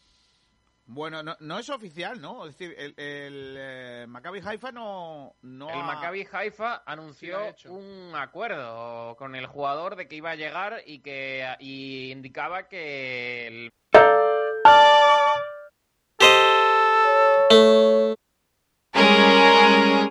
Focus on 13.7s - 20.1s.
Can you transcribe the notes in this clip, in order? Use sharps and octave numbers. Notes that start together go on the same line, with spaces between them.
A4 D5 F5 A#5 G6
D5 A5 D6 F6
G4 A4 C5 D#5
C#5
A3
G3 G#3 C#4 G#4 A#4